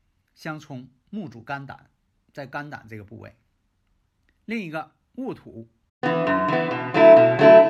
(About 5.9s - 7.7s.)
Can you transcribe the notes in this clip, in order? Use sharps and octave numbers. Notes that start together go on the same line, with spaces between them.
E3 B3
F#2
E3 B3
B2
F#3 A3 E4
B2
F#3 A3 E4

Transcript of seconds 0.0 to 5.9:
相冲木主肝胆，在肝胆这个部位。另一个戊土。